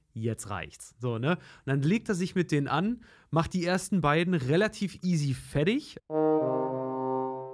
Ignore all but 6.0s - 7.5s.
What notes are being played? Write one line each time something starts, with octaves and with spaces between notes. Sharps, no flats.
D#3
C3
C3